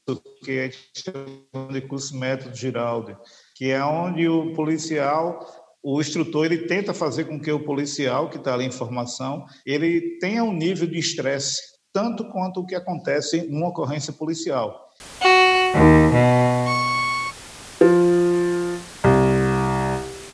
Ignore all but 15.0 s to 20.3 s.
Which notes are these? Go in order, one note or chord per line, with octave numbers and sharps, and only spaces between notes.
F#4
D#2
B2
C#6
F3
C2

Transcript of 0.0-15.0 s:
que é de curso método Giraldi, que é onde o policial o instrutor ele tenta fazer com que o policial que está ali em formação ele tenha um nível de estresse tanto quanto o que acontece em uma ocorrência policial.